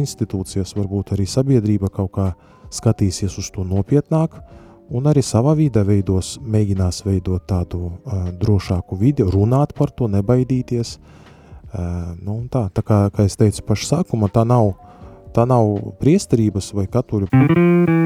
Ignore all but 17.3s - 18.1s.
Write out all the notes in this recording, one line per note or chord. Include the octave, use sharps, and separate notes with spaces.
C3
D3
E3
F3
E3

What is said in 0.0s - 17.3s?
institūcijas, varbūt arī sabiedrība kaut kā skatīsies uz to nopietnāk, un arī savā vidē veidos, mēģinās veidot tādu uh, drošāku vidi, runāt par to, nebaidīties. Uh, nu, tā, tā kā, kā es teicu pašā sākumā, tā nav Tā nav priesterības vai katoļu